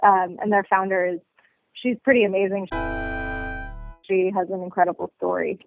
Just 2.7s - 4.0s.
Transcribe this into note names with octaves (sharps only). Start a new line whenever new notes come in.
D1 F2 E4 B4 G5 G#5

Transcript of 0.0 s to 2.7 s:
Um, and their founder is she's pretty amazing.